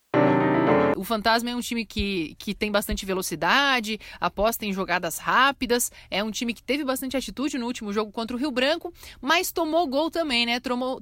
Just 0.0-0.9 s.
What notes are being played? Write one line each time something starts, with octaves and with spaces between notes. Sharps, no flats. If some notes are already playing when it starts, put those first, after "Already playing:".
C3 D#3 F#3 D4
D4
D#4
E4
F#2 C#3 F#3 A3 C4 D4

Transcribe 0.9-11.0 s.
o Fantasma é um time que, que tem bastante velocidade, aposta em jogadas rápidas, é um time que teve bastante atitude no último jogo contra o Rio Branco, mas tomou gol também, né? Tomou,